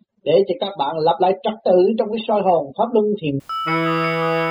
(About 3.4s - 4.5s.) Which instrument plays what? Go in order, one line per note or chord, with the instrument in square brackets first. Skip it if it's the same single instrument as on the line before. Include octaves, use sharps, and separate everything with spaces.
[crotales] E6
[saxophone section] E3 [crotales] C#7
[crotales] D#6
C#7
D#6